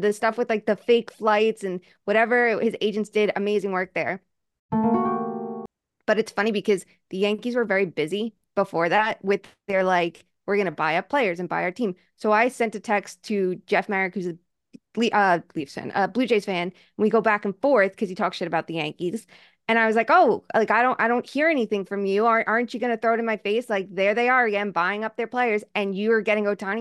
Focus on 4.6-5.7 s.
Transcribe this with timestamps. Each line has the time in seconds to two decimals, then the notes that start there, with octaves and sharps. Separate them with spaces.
4.72 A3
4.83 A#3
4.94 F#4
5.05 G4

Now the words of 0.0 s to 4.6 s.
The stuff with like the fake flights and whatever his agents did, amazing work there.